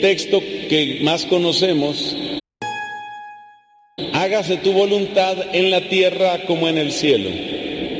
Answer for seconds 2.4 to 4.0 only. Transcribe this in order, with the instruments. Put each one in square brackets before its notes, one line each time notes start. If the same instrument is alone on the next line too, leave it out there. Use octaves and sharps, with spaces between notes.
[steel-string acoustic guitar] G#5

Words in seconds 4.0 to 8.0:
hágase tu voluntad en la tierra como en el cielo.